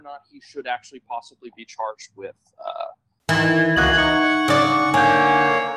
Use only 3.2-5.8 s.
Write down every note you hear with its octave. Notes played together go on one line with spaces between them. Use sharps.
D#3 E3
C#2 A#3 F#4 D#5 F#6 G#6 F#7
D#4 F#5 C#6
C#3 D5
D3 A#3 C#5 G#5 G6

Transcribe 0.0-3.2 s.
or not he should actually possibly be charged with uh,